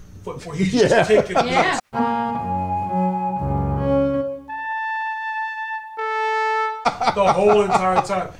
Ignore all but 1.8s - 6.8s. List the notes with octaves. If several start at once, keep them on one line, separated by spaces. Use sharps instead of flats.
A#3 G#5
F#2
F#3
C#2 F#2
C#4
A5
A4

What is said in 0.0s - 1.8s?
but where he's Yeah. just taking Yeah.